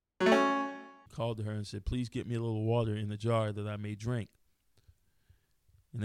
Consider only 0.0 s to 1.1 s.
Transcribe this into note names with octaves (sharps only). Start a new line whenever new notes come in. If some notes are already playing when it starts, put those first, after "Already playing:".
F#3
A3
C#4